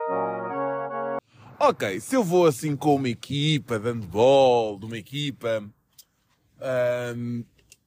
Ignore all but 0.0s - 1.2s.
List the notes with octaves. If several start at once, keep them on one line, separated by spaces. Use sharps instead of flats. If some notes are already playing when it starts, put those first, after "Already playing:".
Already playing: A#4 D#5
A#2 F#3 C#4
D#5
C#3 A#3 C#4 C#5 F#5
C#3 A#3 C#4 C#5 F#5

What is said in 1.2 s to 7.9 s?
Ok, se eu vou assim com uma equipa de handball, de uma equipa, hum,